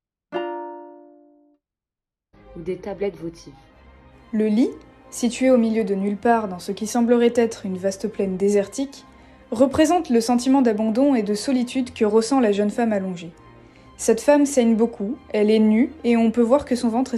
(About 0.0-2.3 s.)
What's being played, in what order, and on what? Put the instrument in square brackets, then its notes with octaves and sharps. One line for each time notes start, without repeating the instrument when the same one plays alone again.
[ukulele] D4 F4 A#5